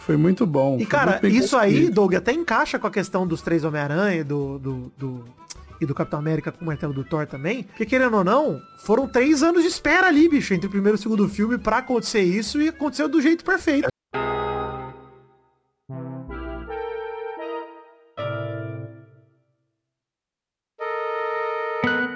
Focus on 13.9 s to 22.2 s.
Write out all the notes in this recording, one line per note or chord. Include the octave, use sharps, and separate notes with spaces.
C#2 C3 G#4 D#6
C3 E3
A#1 E4 G4 F6
A4 A#4 G5
E4 A#4 D#5 A#5
A2 C3 A#4 D5 E5
A4 A#4 D#5
B3 F#6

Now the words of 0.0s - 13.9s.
Foi muito bom. E Foi cara, isso aí. Doug, até encaixa com a questão dos três Homem-Aranha e do, do, do- e do Capitão América com o martelo do Thor também. Porque querendo ou não, foram três anos de espera ali, bicho, entre o primeiro e o segundo filme pra acontecer isso e aconteceu do jeito perfeito.